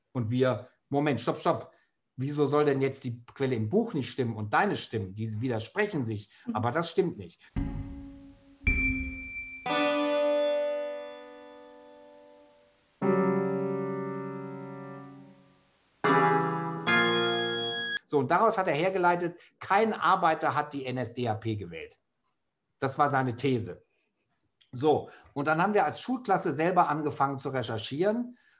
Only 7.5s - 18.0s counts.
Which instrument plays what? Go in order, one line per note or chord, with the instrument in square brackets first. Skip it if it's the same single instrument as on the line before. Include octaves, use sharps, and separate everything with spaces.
[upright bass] C#4
[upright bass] C4 [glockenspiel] D7
[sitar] B3 D4
[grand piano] C#3 F#3 G3
[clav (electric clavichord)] C#3 E3 G3 [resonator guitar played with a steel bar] C#4 G4 G#4
[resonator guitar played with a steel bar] A#2 A#3 [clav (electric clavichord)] F3 F4 [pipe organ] G#6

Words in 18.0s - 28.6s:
So, und daraus hat er hergeleitet, kein Arbeiter hat die NSDAP gewählt. Das war seine These. So, und dann haben wir als Schulklasse selber angefangen zu recherchieren